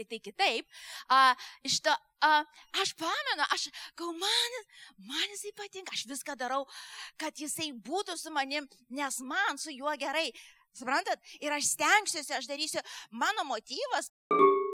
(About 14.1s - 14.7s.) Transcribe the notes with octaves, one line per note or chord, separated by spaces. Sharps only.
G#4
G4